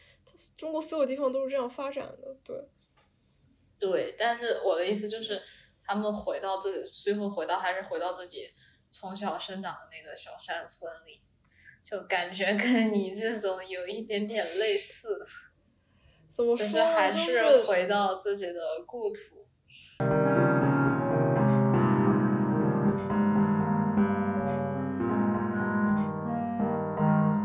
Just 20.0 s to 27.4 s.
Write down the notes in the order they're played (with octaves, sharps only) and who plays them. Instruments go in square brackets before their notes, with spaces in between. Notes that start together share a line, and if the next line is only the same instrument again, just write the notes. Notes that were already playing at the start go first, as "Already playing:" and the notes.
Already playing: [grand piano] C3 D#3 [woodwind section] G3
[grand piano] C3 D#3
[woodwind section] C#4
[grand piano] C#3 F3
[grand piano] A#2 C#3 [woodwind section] C#4
[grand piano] A#2 C#3
[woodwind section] C#4
[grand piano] C3 D#3
[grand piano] G#2 C3 [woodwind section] G4
[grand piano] G2 A#2 [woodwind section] D#4
[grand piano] G2
[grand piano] G#2 [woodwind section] G4
[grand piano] D#3 [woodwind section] G3
[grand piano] C#3 F3
[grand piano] G2 [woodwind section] A#3
[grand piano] G#2
[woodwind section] D#3
[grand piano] G2
[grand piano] G#2 [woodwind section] A#3
[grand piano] G2 [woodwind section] A#3
[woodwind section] C#3
C4
[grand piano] A#2
[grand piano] G#2 [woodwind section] G#3
[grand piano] G#2
[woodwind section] G#3
[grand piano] G2
[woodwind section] D#3
A#3
[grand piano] G2 [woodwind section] D#3
[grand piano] G#2 [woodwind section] D#3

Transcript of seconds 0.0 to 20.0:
中国所有地方都是这样发展的。对，对，但是我的意思就是。他们回到自己，最后回到还是回到自己从小生长的那个小山村里，就感觉跟你这种有一点点类似。怎么说？就是还是回到自己的故土。